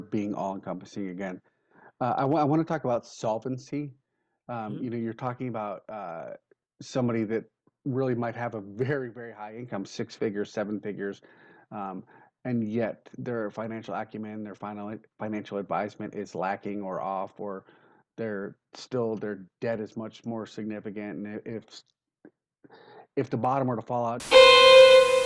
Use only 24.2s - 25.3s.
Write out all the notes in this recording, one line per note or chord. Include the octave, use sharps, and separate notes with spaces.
B4 C5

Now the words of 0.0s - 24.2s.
being all encompassing again. Uh, I, w- I want to talk about solvency. Um, Mhm. You know, you're talking about uh, somebody that really might have a very, very high income, six figures, seven figures, um, and yet their financial acumen, their final financial advisement is lacking or off, or they're still their debt is much more significant. And if if the bottom were to fall out